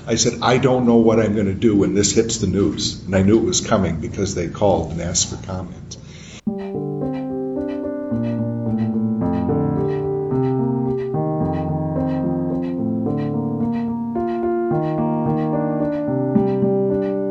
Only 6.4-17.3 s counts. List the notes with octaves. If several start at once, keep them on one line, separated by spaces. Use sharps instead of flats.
G3
D3
C4
G4
D4
D4
A#2
A#2
A2
A2
F2
D3
G4
G4
C3
A#3
G4
D#3
F2
D#3
C4
F3
C4
A2
D3
A#3
A#3
A#3
F4
F4
D#3
A#3
D#3
D4
D4
C3
G3
G3
D4